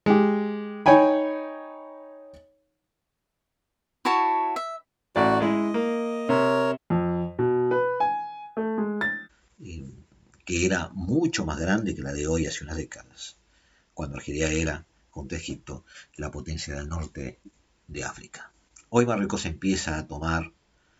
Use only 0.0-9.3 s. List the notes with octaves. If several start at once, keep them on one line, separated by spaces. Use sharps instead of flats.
G#3 G4
D#4 C#5 G5 G#5 B5
E4 F#4 C#5 A5
E5
A1 F#4 D5
G#3 E4 D#5
A#3
C3 A#4 C#5
F2
B2
B4
G#5
A3
G#3
A6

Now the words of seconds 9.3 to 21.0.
eh, que era mucho más grande que la de hoy hace unas décadas, cuando Argelia era, junto a Egipto, la potencia del norte de África. Hoy Marruecos empieza a tomar,